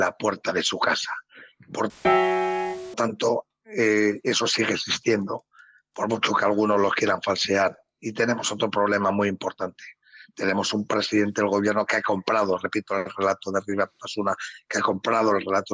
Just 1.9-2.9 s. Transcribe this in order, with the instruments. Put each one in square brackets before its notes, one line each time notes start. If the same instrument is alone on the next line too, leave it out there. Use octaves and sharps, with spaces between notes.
[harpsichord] F#3 [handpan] F#4 E5 [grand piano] G5 E6 [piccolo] G#5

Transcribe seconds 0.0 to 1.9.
la puerta de su casa. Por